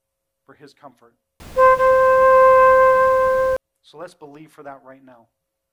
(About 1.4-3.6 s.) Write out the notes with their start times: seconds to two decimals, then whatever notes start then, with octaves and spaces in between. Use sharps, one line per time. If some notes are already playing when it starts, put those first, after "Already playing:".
1.56 C5
1.77 C5